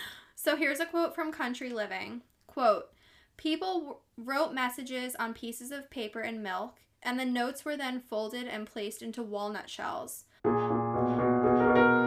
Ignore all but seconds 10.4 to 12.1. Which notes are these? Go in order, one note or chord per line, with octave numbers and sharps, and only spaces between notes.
A#2 G#4
A#2
B2
B2
B2 G#4
A#4
B2
A#4